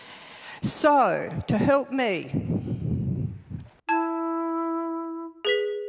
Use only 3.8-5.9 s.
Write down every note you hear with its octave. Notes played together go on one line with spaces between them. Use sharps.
E4 A5 G#6
G#4 B4 B6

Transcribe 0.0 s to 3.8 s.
So, to help me,